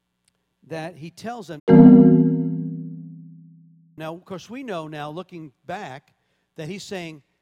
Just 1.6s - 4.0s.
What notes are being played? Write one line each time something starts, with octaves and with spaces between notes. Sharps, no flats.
E3 G3 B3 C4 F#4 A#4